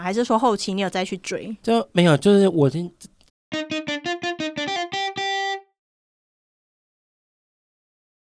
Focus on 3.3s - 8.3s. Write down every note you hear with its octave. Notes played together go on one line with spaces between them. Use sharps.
D#4
D#4
D4
F4
F4
D#4
D4
G4
F4
G4
G4